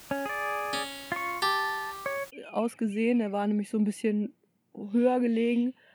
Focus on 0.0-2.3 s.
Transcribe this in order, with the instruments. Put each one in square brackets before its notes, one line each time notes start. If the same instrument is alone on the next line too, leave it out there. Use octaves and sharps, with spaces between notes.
[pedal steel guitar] C#4
G#4 D5
[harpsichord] C#4
[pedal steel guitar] F4 C#6
[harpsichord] G4 [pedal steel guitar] A5
[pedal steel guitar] C#5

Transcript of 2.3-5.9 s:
aus gesehen. Der war nämlich so ein bisschen höher gelegen